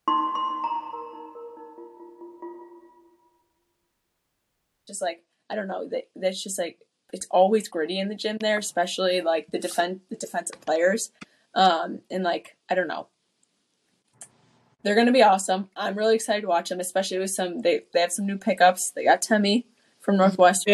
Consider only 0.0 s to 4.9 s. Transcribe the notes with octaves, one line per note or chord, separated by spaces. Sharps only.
D#4 C6
D#4
C6
D#4
A#5
D#4
A#4
D#4
A#4
D#4
F4
F4
F4
F4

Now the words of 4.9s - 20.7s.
just like, I don't know, they, that's just like, it's always gritty in the gym there, especially like the defense, the defensive players. Um, and like, I don't know. They're gonna be awesome. I'm really excited to watch them, especially with some. They they have some new pickups. They got Temi from Northwestern.